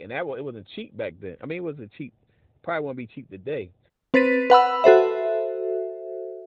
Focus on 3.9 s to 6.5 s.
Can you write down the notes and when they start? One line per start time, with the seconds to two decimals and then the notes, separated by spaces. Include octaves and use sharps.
4.14 C4 B4 C5 A6 B6 D#7
4.50 B4 F#5 B5 E6
4.84 F#4 A4 C5 E5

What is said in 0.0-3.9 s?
And that was, it wasn't cheap back then. I mean, it wasn't cheap. Probably won't be cheap today.